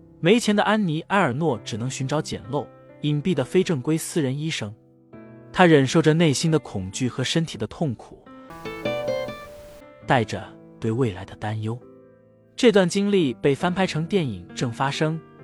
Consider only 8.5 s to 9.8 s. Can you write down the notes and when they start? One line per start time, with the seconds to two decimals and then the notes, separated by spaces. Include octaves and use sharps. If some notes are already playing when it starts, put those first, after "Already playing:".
Already playing: E3
8.65 A4
8.85 B2 D5
9.08 C5
9.28 D5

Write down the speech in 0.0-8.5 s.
没钱的安妮·埃尔诺只能寻找简陋、隐蔽的非正规私人医生。他忍受着内心的恐惧和身体的痛苦，